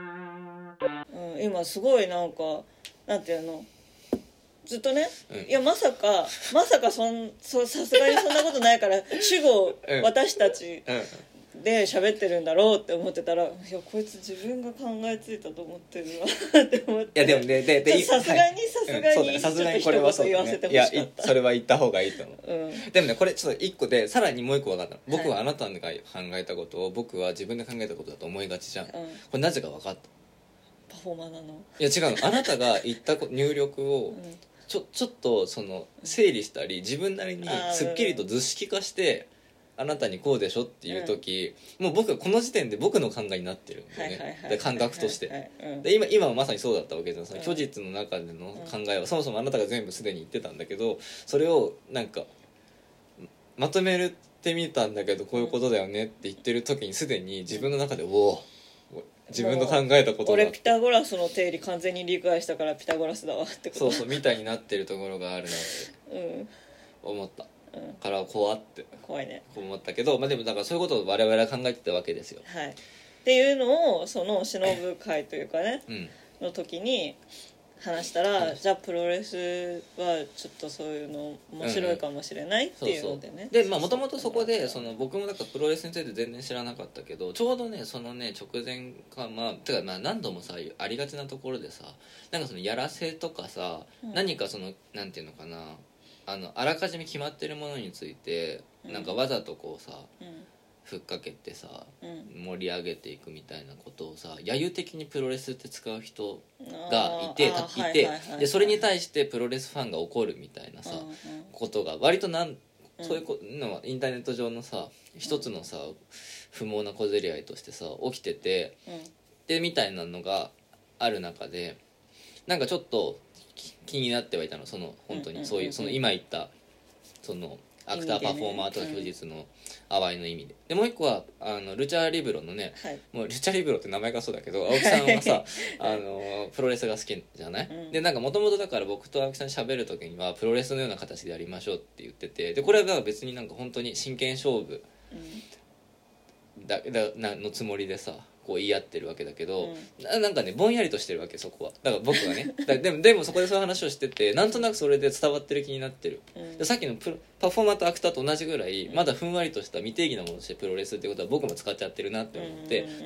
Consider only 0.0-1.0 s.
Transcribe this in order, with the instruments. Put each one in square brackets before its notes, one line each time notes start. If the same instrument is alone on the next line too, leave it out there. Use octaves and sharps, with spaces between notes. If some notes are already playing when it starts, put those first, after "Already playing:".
Already playing: [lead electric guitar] F3
[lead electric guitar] D3 [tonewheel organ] C5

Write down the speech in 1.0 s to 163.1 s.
うん、今すごいなんかなんていうの？ずっとね、うん。いやまさかまさかそんそさすがにそんなことないから主語、うん。私たちうんで喋ってるんだろうって思ってたらいやこいつ自分が考えついたと思ってるわって思って。いやでもねででさすがにはい。さすがにさすがにこれはそうだね。言言わせてほいやしかった。いそれは言った方がいいと思う。うん。でもねこれちょっと一個でさらにもう一個分かったの。僕ははあなたが考えたことを僕は自分で考えたことだと思いがちじゃん、こうん。れなぜか分かった。パフォーマーなの？いや違うの。あなたが言ったこ入力をうん。ちょちょっとその整理したり自分なりにすっきりと図式化してあなたにこうでしょっていう時、もう僕はこの時点で僕の考えになってるんだよね。で感覚として、で今今はまさにそうだったわけじゃんそのうん。虚実の中での考えは、そもそもあなたが全部すでに言ってたんだけどそれをなんかまとめてみたんだけどこういうことだよねって言ってる時にすでに自分の中で「おお自分の考えたことだ俺」ピタゴラスの定理完全に理解したからピタゴラスだわってこと。そうそうみたいになってるところがあるなってうん。思ったうん。から怖って怖いね。思ったけど、まあ、でもだからそういうことを我々は考えてたわけですよ。はい。っていうのをその忍ぶ会というかねうん。の時に話したら、じゃあプロレスはちょっとそういうの面白いかもしれないっていうそうそう。のでね、でまあもともとそこでその僕もだからプロレスについて全然知らなかったけどちょうどねそのね直前かまあてかまあ何度もさありがちなところでさなんかそのやらせとかさ、うん。何かそのなんていうのかなあのあらかじめ決まってるものについて、うん。なんかわざとこうさうん。ふっかけてさうん。盛り上げていくみたいなことをさ揶揄的にプロレスって使う人あがいてたいてでそれに対してプロレスファンが怒るみたいなさ、うん。うんことが割となんうん。そういうこのはインターネット上のさ一つのさ不毛な小競り合いとしてさ起きててうん。でみたいなのがある中でなんかちょっとき気になってはいたのその本当に。そういうその今言ったそのアクターパフォーマーとか虚実の淡いの意味で。でもう一個はあのルチャリブロのねはい。もうルチャリブロって名前がそうだけど 青木さんはさあのプロレスが好きじゃない、うん。でなんかもともとだから僕と青木さん喋る時にはプロレスのような形でやりましょうって言っててでこれは別になんか本当に真剣勝負だだなのつもりでさこう言い合ってるわけだけど、ななんかねぼんやりとしてるわけそこは。だから僕はね。だでもでもそこでそういう話をしててなんとなくそれで伝わってる気になってる。うん。でさっきのプロパフォーマーとアクターと同じぐらいまだふんわりとした未定義なものとしてプロレスってことは僕も使っちゃってるなって思ってうん。